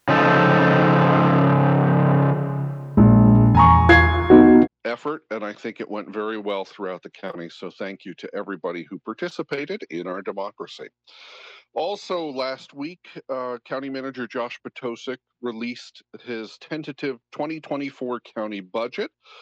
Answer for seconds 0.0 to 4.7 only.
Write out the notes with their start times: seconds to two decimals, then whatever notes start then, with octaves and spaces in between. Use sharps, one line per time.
0.09 C#3 F3 D#4 A4
2.97 A#1 G#3
3.55 E2 G#5 A#5 C#6
3.89 F4 G#6 C7
4.30 B3 D#4 F#4